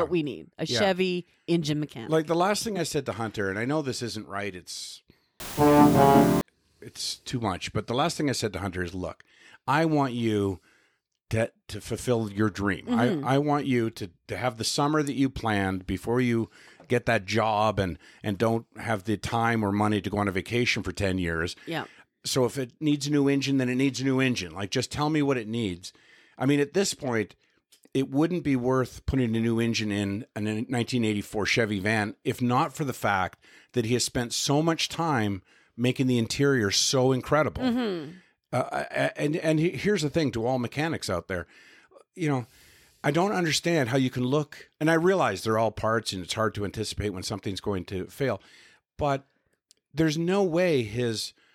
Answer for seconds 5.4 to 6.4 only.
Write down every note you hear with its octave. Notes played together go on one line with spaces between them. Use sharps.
D2 D3
C3 F3 A3 D4
D2 C#3
C3 F3 A3 D4